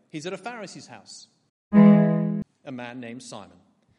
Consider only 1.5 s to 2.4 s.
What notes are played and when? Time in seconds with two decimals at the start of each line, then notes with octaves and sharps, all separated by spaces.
1.74 E3 G#3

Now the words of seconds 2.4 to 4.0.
a man named Simon.